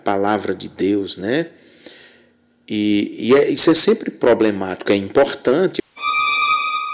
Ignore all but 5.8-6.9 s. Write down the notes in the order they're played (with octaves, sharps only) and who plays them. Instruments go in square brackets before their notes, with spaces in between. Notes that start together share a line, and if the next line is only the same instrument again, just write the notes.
[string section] D6 D#6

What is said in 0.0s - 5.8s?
palavra de Deus, né, e, e é, isso é sempre problemático. É importante,